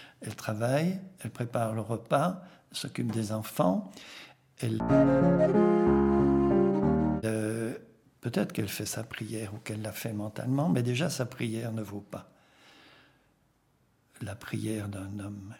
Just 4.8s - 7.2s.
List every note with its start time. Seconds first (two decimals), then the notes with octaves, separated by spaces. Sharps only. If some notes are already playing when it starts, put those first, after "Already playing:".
Already playing: A#1
4.89 C#3 D#5
5.06 C5
5.21 F3 C#5
5.38 D#5
5.48 G4
5.54 G#3 F4
5.86 C#2
6.19 C#3
6.51 G3
6.73 D#4
6.82 D#2 C#4
6.98 D#4